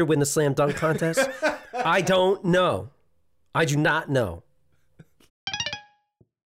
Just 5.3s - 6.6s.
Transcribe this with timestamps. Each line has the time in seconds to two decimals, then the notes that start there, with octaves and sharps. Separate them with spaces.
5.47 G5
5.54 G#5
5.60 A#5
5.66 D5
5.73 G#5